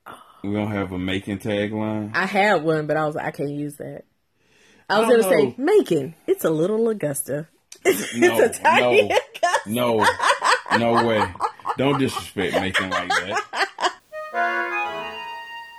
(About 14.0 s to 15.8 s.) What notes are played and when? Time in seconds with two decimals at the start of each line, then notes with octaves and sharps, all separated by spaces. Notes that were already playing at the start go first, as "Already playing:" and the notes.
14.13 D#5
14.34 A#3 F4 B4 C#5 F5
14.71 G#5 D#6
14.84 E2 A3 B5
15.00 A#5